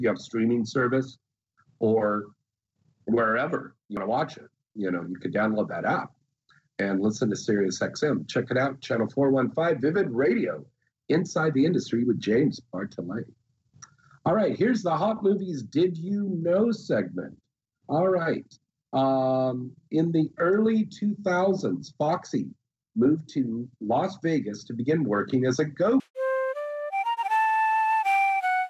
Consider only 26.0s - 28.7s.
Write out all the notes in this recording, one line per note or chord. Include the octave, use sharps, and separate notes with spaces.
C5
D5
G5
A#5
A#5
G5
A5
G5
F#5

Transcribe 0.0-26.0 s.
you have streaming service or wherever you want to watch it, you know, you could download that app and listen to Sirius XM. Check it out, channel 415, Vivid Radio, Inside the Industry with James Bartholet. All right, here's the Hot Movies Did You Know segment. All right. Um, in the early 2000s, Foxy moved to Las Vegas to begin working as a go